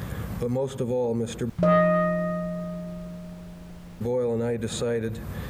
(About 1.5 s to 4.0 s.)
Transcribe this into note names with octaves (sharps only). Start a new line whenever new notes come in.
F3 D#5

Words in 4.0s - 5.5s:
Boyle and I decided